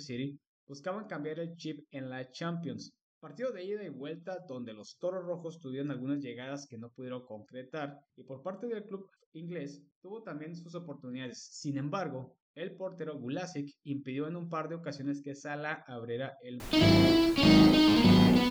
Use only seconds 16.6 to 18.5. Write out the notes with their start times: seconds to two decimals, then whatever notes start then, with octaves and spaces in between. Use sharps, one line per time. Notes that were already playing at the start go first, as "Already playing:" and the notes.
16.73 D#4
16.81 G#1 G#2 F#3 E4
17.38 C#4
17.43 G#1 G#2 F#3 D#4
17.73 D#4
17.88 G#3
17.96 A#3
18.04 G#1 G#2 F#3 B3
18.35 B3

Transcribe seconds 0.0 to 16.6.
City, buscaban cambiar el chip en la Champions. Partido de ida y vuelta donde los Toros Rojos tuvieron algunas llegadas que no pudieron concretar y por parte del club inglés tuvo también sus oportunidades. Sin embargo, el portero Gulasic impidió en un par de ocasiones que Sala abriera el